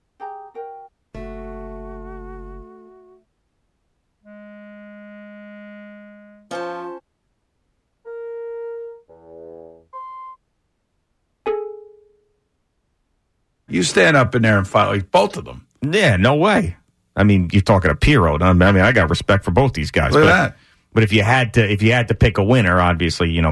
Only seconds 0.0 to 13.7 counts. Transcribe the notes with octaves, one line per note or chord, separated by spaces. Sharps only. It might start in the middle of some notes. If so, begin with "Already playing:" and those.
G4 G#4 G5 A#5
F#4 A#4 G5
F#1 A3 F#4
G#3
F3 C#4 F4 C5 A5
A#4
E2
C6
G#4 A4 G#5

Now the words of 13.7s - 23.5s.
You stand up in there and fight like both of them. Yeah, no way. I mean, you're talking to Piro. I mean, I got respect for both these guys. Look at but, that. But if you had to, if you had to pick a winner, obviously, you know,